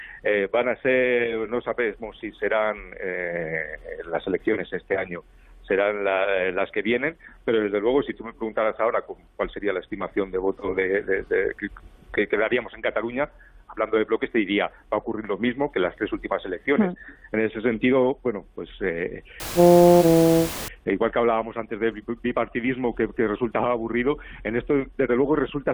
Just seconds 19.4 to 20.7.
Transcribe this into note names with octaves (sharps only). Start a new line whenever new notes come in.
F3
E3